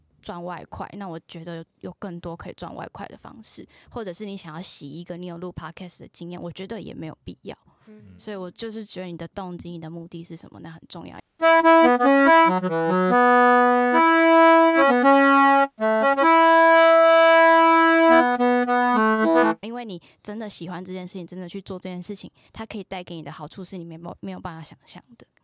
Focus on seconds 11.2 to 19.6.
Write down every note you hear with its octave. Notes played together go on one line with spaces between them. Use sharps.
E4
E4
B3
B3
C#4
E4
F#3
F#3
E3
F#3
B3
E4
C#4
B3
C#4
A3
C#4
C#4
E4
B3
B3
B3
A3
E3
B3
A3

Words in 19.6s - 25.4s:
因为你真的喜欢这件事情，真的去做这件事情，它可以带给你的好处是你没有没有办法想象的。